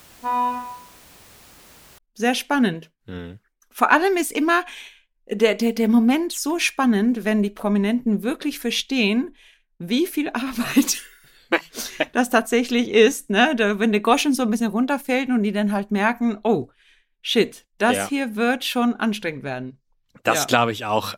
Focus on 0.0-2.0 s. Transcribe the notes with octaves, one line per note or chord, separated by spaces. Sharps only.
B3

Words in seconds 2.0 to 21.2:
sehr spannend. Mhm. Vor allem ist immer, der, der, der Moment so spannend, wenn die Prominenten wirklich verstehen, wie viel Arbeit das tatsächlich ist, ne? Da, wenn der Goschen so ein bisschen runterfällt und die dann halt merken, oh, shit, das ja. hier wird schon anstrengend werden. Das ja. glaube ich auch.